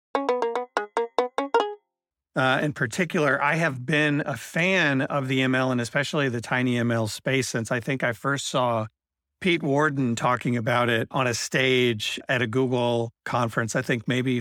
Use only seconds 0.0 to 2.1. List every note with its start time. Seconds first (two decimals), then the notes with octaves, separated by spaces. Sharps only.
0.15 C#4
0.29 B3
0.42 A#3
0.55 B3
0.77 G#3
0.97 A#3
1.18 B3
1.38 C#4
1.54 A#4
1.60 G#4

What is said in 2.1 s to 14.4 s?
uh, in particular, I have been a fan of the ML and especially the tiny ML space since I think I first saw Pete Warden talking about it on a stage at a Google conference, I think maybe